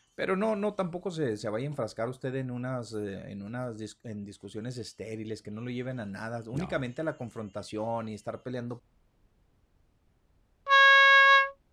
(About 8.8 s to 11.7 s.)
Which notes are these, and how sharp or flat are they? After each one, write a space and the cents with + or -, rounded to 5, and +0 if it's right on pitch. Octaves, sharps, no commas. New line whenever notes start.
C#5 -20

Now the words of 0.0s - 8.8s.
Pero no, no, tampoco se, se, vaya a enfrascar usted en unas, en unas en discusiones estériles que no lo lleven a nada, únicamente a la confrontación y estar peleando